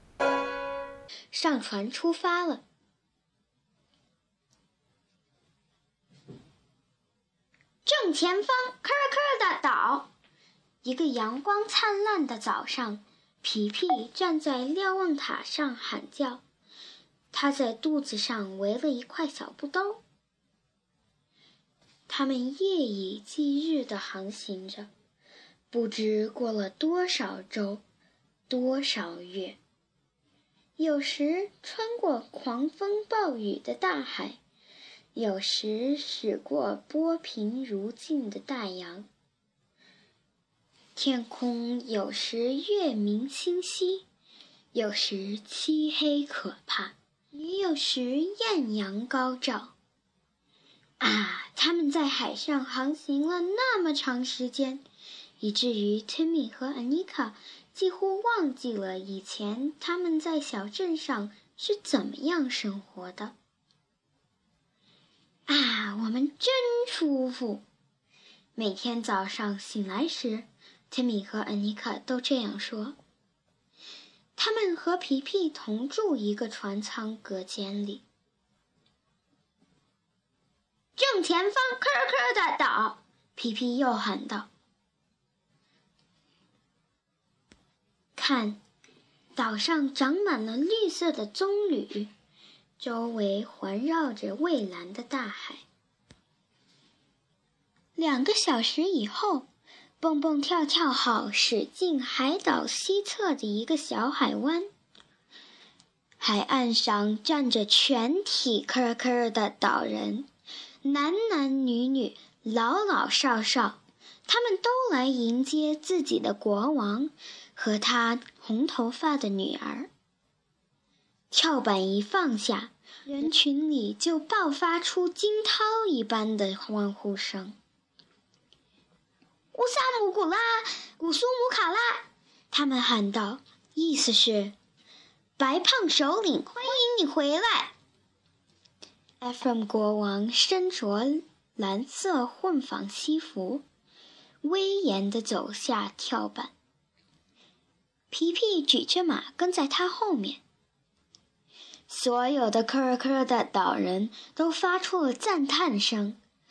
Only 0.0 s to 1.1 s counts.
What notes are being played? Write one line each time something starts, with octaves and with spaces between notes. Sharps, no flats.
C#4 B4 C#5 G#5 F6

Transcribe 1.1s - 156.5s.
上船出发了。正前方，科科的岛。一个阳光灿烂的早上，皮皮站在瞭望塔上喊叫。他在肚子上围了一块小布兜。他们夜以继日地航行着，不知过了多少周，多少月。有时穿过狂风暴雨的大海，有时驶过波平如镜的大洋。天空有时月明星稀，有时漆黑可怕。也有时艳阳高照。啊，他们在海上航行了那么长时间，以至于 Timmy 和 Anika 几乎忘记了以前他们在小镇上是怎么样生活的。啊，我们真舒服！每天早上醒来时，Timmy 和 Anika 都这样说。他们和皮皮同住一个船舱隔间里。前方，科科的岛，皮皮又喊道：“看，岛上长满了绿色的棕榈，周围环绕着蔚蓝的大海。”两个小时以后。蹦蹦跳跳号驶进海岛西侧的一个小海湾。海岸上站着全体科科的岛人，男男女女，老老少少，他们都来迎接自己的国王和他红头发的女儿。跳板一放下，人群里就爆发出惊涛一般的欢呼声。乌萨姆古拉，古苏姆卡拉，他们喊道，意思是：“白胖首领，欢迎你回来。” Ephraim 国王身着 蓝色混纺西服，威严地走下跳板。皮皮举着马跟在他后面。所有的科尔科尔的岛人都发出了赞叹声。